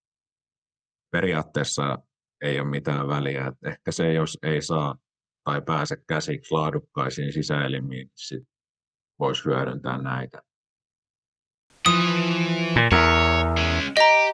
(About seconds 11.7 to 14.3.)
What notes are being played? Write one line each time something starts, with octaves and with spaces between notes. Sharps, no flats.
E3 F3 B4 D#6
A#2
E2 A#4 C#5
G#3 C#4
G4 D#5 A#5